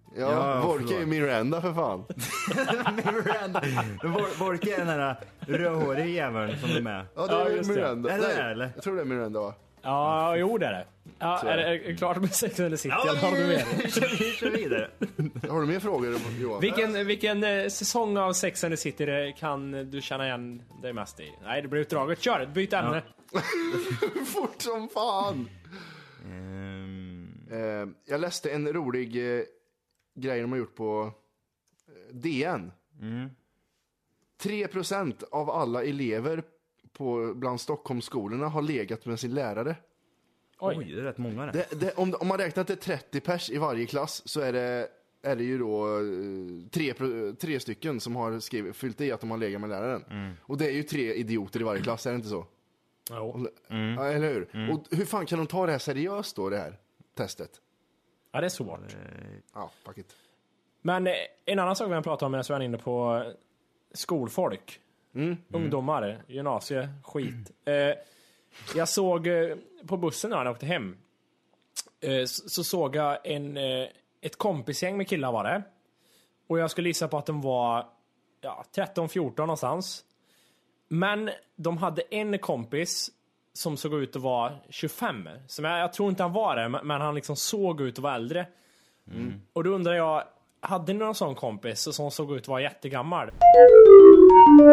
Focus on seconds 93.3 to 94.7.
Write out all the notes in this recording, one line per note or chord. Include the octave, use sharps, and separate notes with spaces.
F5
B4
A4
G4
E4
F#4
A#5
D4
D5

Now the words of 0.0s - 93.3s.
ja, Ja, är ju. Miranda för fan. Miranda. Vor- Vorke är den där rödhåriga jäveln som är med. Ja, det Ja, är just det. Miranda. Är det Nej, det, eller? Jag tror det är Miranda va? Ja, jo det är det. Ja, är det, det. är det klart med Sex and the City? eller har du mer? vi kör, vi kör vidare. Har du mer frågor Johan? Vilken, vilken eh, säsong av Sex and the City det kan du känna igen dig mest i? Nej, det blir utdraget. Kör! Byt ämne. Fort som fan! Ehm, Eh, jag läste en rolig eh, grej de har gjort på eh, DN. 3% av alla elever på, bland Stockholmsskolorna har legat med sin lärare. Oj. oj, det är rätt många det. Det, det, om, om man räknar att det är 30 pers i varje klass så är det, är det ju då eh, tre, tre stycken som har skrivit, fyllt i att de har legat med läraren. Och det är ju tre idioter i varje klass, är det inte så? Jo. Ja, eller hur? Och hur fan kan de ta det här seriöst då, det här testet? Ja, det är svårt. Ja, fuck it. Men eh, en annan sak vi har pratat om medan vi är inne på eh, skolfolk. Ungdomar, gymnasie, skit. Eh, jag såg eh, på bussen när jag åkte hem. Eh, så, så såg jag en, eh, ett kompisgäng med killar var det. Och jag skulle gissa på att de var ja, 13-14 någonstans. Men de hade en kompis som såg ut att vara 25. Som jag, jag tror inte han var det, men han liksom såg ut att vara äldre. Och då undrar jag, hade ni någon sån kompis som såg ut att vara jättegammal?